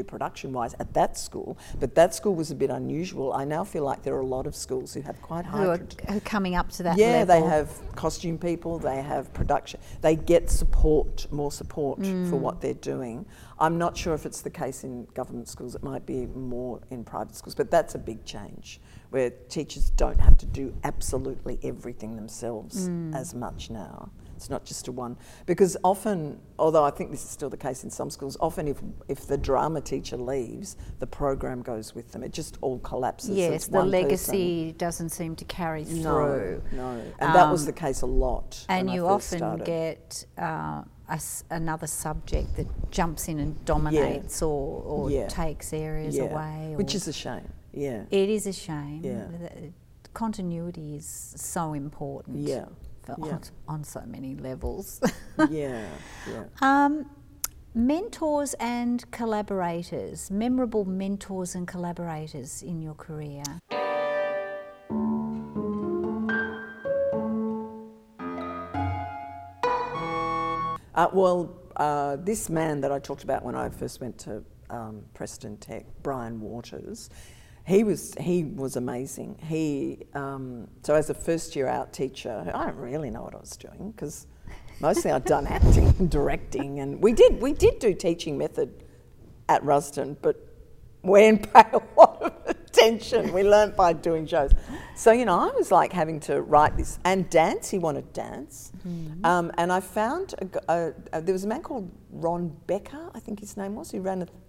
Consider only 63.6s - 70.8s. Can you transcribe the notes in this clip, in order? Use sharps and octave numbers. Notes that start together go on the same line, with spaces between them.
D3 A#3 B3 G4 D5
D2
G#3
F4
A3
G6
C#5
A3
F2
E5 D#6
F#2 F5 F#5 G#5
G1 B4
E1 E3 C#6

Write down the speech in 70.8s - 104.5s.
Uh, well, uh, this man that I talked about when I first went to um, Preston Tech, Brian Waters, he was he was amazing. He um, so as a first year out teacher, I don't really know what I was doing because mostly I'd done acting and directing, and we did we did do teaching method at Rusden, but we didn't pay a lot of attention. We learnt by doing shows. So, you know, I was like having to write this and dance. He wanted dance. Um, and I found a, a- a- there was a man called Ron Becker, I think his name was, who ran